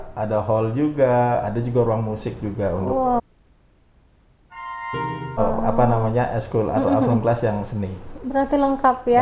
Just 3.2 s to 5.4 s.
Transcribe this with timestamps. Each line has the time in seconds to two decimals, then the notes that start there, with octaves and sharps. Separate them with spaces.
4.52 F5 A#5 C6
4.93 E2 C3 D#3 A#4